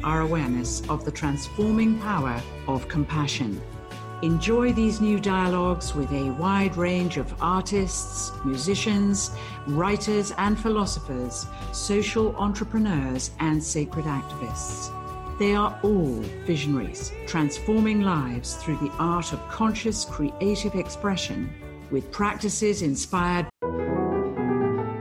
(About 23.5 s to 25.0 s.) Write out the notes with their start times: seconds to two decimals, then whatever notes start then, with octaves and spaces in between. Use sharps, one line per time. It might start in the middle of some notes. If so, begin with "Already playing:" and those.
23.62 E2 B4
23.79 G#4
23.87 C3 E3 G3 C4
23.95 F#4
24.12 C#2 G4
24.36 B2 F#3 B3 G#4
24.48 G4
24.61 A2 G4
24.78 A4